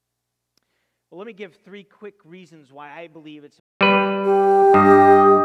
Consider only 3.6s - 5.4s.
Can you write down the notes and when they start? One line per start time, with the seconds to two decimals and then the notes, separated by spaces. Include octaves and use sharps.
3.81 G3 B4
4.24 G4
4.74 G2 D#5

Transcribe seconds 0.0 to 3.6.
Well, let me give three quick reasons why I believe it's